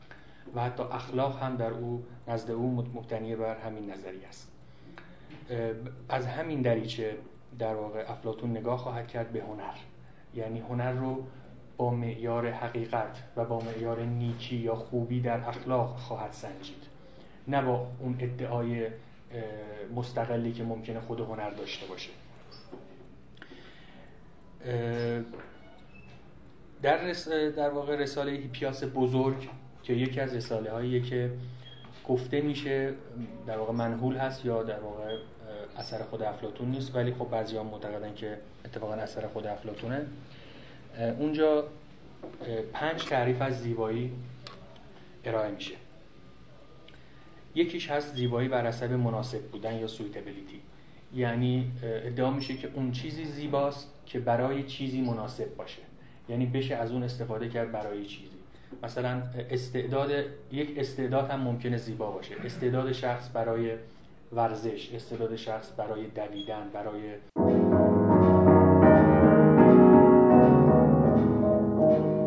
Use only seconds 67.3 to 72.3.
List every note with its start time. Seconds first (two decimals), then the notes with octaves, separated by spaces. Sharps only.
67.36 G#2 F#3 B3 E4 G#4
67.72 G#2 F#3 B3 E4 G#4
68.09 F#2 D#3 F#3 C#4
68.46 F#2 D#3 F#3 C#4
68.82 D#2 D#3 G#3
69.19 D#2 D#3 G#3
69.56 B2 F#3 C#4 G#4
69.93 B2 F#3 C#4 G#4
70.30 D#2 C#3 G#3 B3 F#4
70.66 D#2 C#3 G#3 B3 F#4
71.03 A2 G#3 B3
71.40 A2 G#3 B3
71.77 D#3 G#3 D#4 F#4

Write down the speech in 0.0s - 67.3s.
و حتی اخلاق هم در او نزد او مبتنی بر همین نظریه است. از همین دریچه در واقع افلاتون نگاه خواهد کرد به هنر. یعنی هنر رو با معیار حقیقت و با معیار نیکی یا خوبی در اخلاق خواهد سنجید. نه با اون ادعای مستقلی که ممکنه خود هنر داشته باشه. در, در واقع رساله هیپیاس بزرگ که یکی از رساله هایی که گفته میشه در واقع منحول هست یا در واقع اثر خود افلاتون نیست ولی خب بعضی ها معتقدن که اتفاقا اثر خود افلاتونه اونجا پنج تعریف از زیبایی ارائه میشه. یکیش هست زیبایی بر حسب مناسب بودن یا سویتبلیتی یعنی ادعا میشه که اون چیزی زیباست که برای چیزی مناسب باشه. یعنی بشه از اون استفاده کرد برای چیزی. مثلا استعداد یک استعداد هم ممکنه زیبا باشه. استعداد شخص برای ورزش استعداد شخص برای دویدن برای